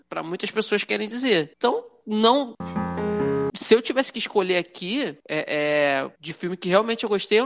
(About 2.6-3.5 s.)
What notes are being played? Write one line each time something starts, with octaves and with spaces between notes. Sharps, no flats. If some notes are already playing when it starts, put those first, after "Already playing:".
Already playing: F2
F2
G#3
C#3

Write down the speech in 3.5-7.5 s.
Se eu tivesse que escolher aqui, é, é, de filme que realmente eu gostei, eu